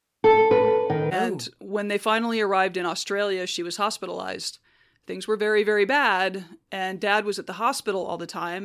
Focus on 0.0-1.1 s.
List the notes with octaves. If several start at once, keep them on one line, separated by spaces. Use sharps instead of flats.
A4
B4
D#3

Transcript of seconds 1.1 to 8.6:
And when they finally arrived in Australia, she was hospitalized. Things were very, very bad, and dad was at the hospital all the time,